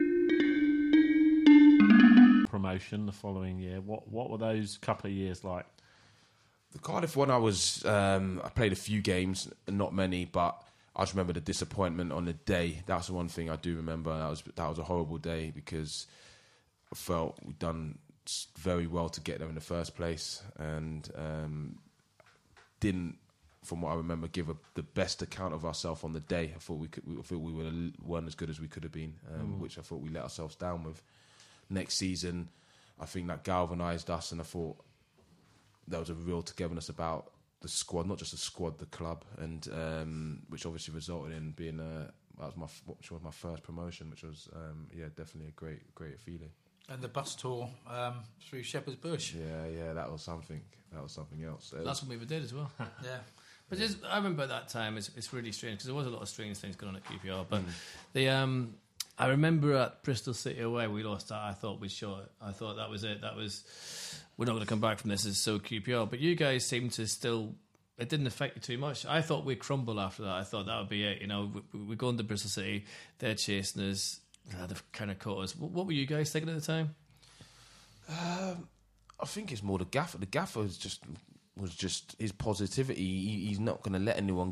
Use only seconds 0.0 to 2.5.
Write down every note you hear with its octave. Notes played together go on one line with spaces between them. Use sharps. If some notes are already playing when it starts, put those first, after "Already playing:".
Already playing: D4 D#4 F4
D#4
D4
D#4
D4
G#3
A#3
B3
B3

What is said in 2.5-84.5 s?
promotion the following year. What, what were those couple of years like? The Cardiff one, I was um, I played a few games, not many, but I just remember the disappointment on the day. That's the one thing I do remember. That was that was a horrible day because I felt we'd done very well to get there in the first place, and um, didn't, from what I remember, give a, the best account of ourselves on the day. I thought we could, we, I thought we were weren't as good as we could have been, um, which I thought we let ourselves down with. Next season, I think that galvanised us, and I thought there was a real togetherness about the squad, not just the squad, the club, and um, which obviously resulted in being a that was my which was my first promotion, which was um, yeah definitely a great great feeling. And the bus tour um, through Shepherd's Bush. Yeah, yeah, that was something. That was something else. It That's was- what we did as well. Yeah. But just, I remember at that time, it's, it's really strange because there was a lot of strange things going on at QPR. But Mm. the um, I remember at Bristol City away, we lost that. I thought we shot. I thought that was it. That was we're not going to come back from this. It's so QPR. Oh, but you guys seem to still. It didn't affect you too much. I thought we'd crumble after that. I thought that would be it. You know, we, we go into Bristol City, they're chasing us. They've kind of caught us. What, what were you guys thinking at the time? Um, I think it's more the gaffer. The gaffer is just was just his positivity. He, he's not going to let anyone